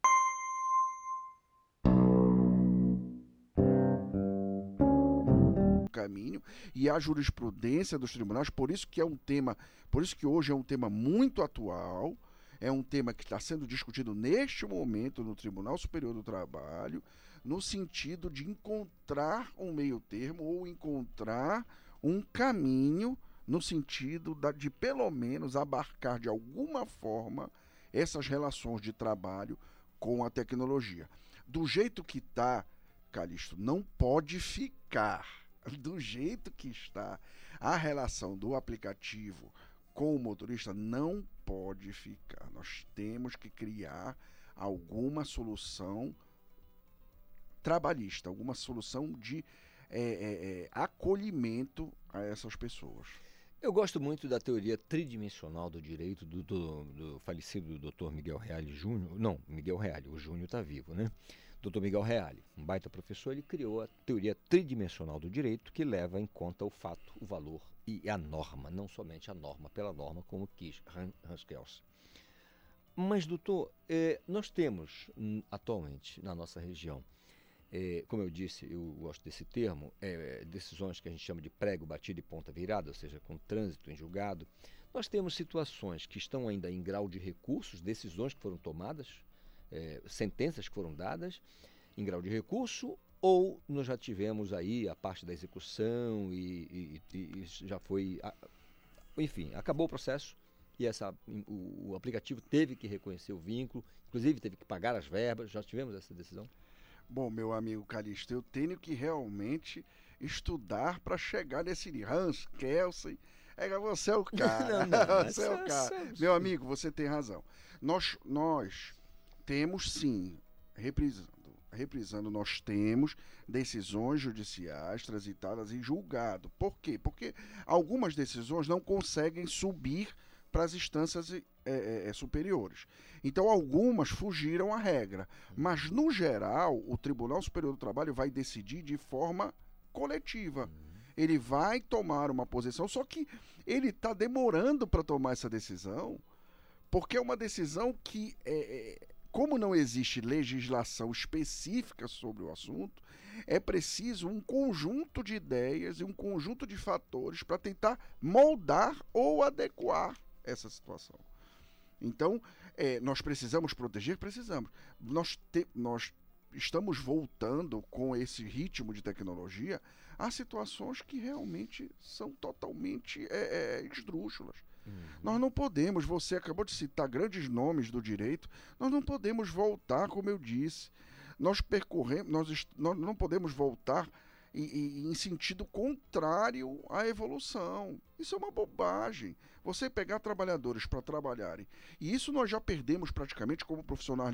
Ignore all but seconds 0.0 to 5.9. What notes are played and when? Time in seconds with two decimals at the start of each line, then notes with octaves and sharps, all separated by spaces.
0.04 C6
1.85 B1
3.58 G2 C3
4.14 G2
4.80 D2 C#4
5.27 F#1 C2 A2 C3
5.56 D#1 G3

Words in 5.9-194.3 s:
caminho e a jurisprudência dos tribunais, por isso que é um tema, por isso que hoje é um tema muito atual, é um tema que está sendo discutido neste momento no Tribunal Superior do Trabalho, no sentido de encontrar um meio termo ou encontrar um caminho no sentido de pelo menos abarcar de alguma forma essas relações de trabalho com a tecnologia. Do jeito que está, Calixto, não pode ficar. Do jeito que está, a relação do aplicativo com o motorista não pode ficar. Nós temos que criar alguma solução trabalhista, alguma solução de é, é, é, acolhimento a essas pessoas. Eu gosto muito da teoria tridimensional do direito do, do- do falecido Dr. Miguel Reale Júnior. Não, Miguel Reale, o Júnior está vivo, né? Dr. Miguel Reale, um baita professor, ele criou a teoria tridimensional do direito que leva em conta o fato, o valor e a norma, não somente a norma pela norma, como quis Han- Hans Kelsen. Mas, doutor, eh, nós temos hum, atualmente na nossa região, eh, como eu disse, eu gosto desse termo, eh, decisões que a gente chama de prego, batido e ponta virada, ou seja, com trânsito em julgado. Nós temos situações que estão ainda em grau de recursos, decisões que foram tomadas, eh, sentenças que foram dadas em grau de recurso, ou nós já tivemos aí a parte da execução e, e- e- já foi. enfim, acabou o processo e essa, o, o aplicativo teve que reconhecer o vínculo, inclusive teve que pagar as verbas. Já tivemos essa decisão? Bom, meu amigo Calixto, eu tenho que realmente estudar para chegar nesse. Hans Kelsen, é, você é o cara. Não, não, você é o essa- cara. essa- Meu amigo, você tem razão. Nós, nós temos sim, reprisando, reprisando, nós temos decisões judiciais transitadas em julgado. Por quê? Porque algumas decisões não conseguem subir para as instâncias eh, eh, eh, superiores. Então, algumas fugiram à regra. Mas, no geral, o Tribunal Superior do Trabalho vai decidir de forma coletiva. Ele vai tomar uma posição, só que ele está demorando para tomar essa decisão, porque é uma decisão que, é, é, como não existe legislação específica sobre o assunto, é preciso um conjunto de ideias e um conjunto de fatores para tentar moldar ou adequar essa situação. Então, é, nós precisamos proteger? Precisamos. Nós, te- nós estamos voltando com esse ritmo de tecnologia a situações que realmente são totalmente é, é, esdrúxulas. Nós não podemos, você acabou de citar grandes nomes do direito, nós não podemos voltar, como eu disse. Nós percorremos, nós, nós não podemos voltar em- em sentido contrário à evolução. Isso é uma bobagem. Você pegar trabalhadores para trabalharem, e isso nós já perdemos praticamente como profissionais